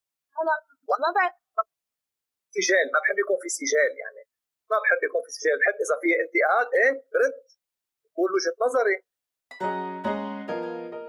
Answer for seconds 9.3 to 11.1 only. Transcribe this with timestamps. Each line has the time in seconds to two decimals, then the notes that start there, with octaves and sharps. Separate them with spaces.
9.51 B5
9.60 F#3 C#4 G#4 D#5 F#5 A#5
10.04 G#3 C#4 G#4 D#5 F#5 A#5
10.48 F3 B3 F4 A#4 D#5 F5 G#5
10.62 F5 G#5
10.92 A#4 D#5